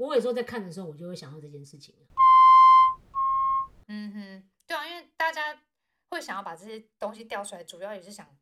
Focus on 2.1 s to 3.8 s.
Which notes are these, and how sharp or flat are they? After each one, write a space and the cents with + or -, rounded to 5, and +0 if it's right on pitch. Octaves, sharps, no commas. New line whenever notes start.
C6 -5
C6 +45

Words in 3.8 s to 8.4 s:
嗯哼，对啊，因为大家会想要把这些东西调出来，主要也是想